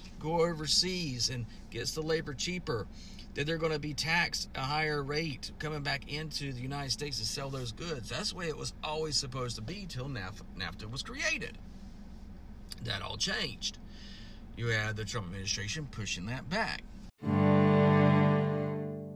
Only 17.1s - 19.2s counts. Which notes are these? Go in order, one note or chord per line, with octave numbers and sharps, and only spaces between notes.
G2 D3 A3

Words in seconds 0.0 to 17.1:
go overseas and gets the labor cheaper, that they're going to be taxed a higher rate coming back into the United States to sell those goods. That's the way it was always supposed to be till NAFTA was created. That all changed. You had the Trump administration pushing that back.